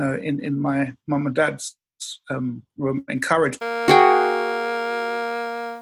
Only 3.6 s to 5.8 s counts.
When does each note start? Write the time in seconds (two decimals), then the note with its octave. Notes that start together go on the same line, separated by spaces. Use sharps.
3.62 A#3
3.88 F#4 G#4 G5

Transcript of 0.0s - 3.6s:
know, in, in my mum and dad's um, room, encouraged